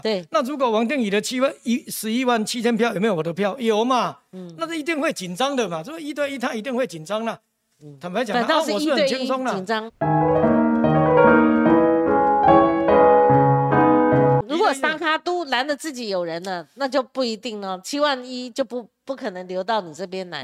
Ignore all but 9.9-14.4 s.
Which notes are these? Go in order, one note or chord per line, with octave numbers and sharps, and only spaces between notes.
D#3 E5 G#5
B4
C#5
D#5
A#3 D#4 C#5 E5
D#3 D#5
C#5
B4
A#4 C#5
A#3 D#4
E3 B4 D#5
G#3 C#4
G5
E3 C#5 E5
G#3 C#4 B4 D#5
C#3
G#3 B3 D#4
C#3 B4 D#5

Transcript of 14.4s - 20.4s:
如果三卡都拦着自己有人了，那就不一定了。七万一就不不可能留到你这边来。